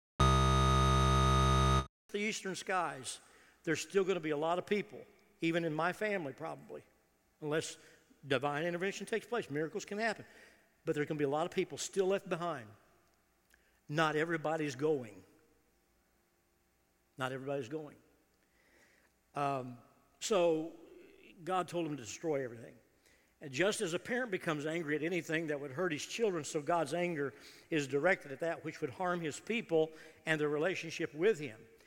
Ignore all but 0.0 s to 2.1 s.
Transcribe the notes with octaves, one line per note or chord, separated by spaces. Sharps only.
C2 C3 D#6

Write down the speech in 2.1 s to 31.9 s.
the eastern skies, there's still going to be a lot of people, even in my family probably, unless divine intervention takes place. Miracles can happen. But there's going to be a lot of people still left behind. Not everybody's going. Not everybody's going. Um, so God told him to destroy everything. Just as a parent becomes angry at anything that would hurt his children, so God's anger is directed at that which would harm his people and their relationship with him.